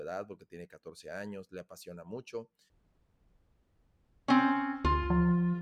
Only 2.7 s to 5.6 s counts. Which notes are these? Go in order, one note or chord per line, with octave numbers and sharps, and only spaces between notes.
C4 C#4
D2 F4
F3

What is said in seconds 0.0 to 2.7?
edad, porque tiene 14 años, le apasiona mucho.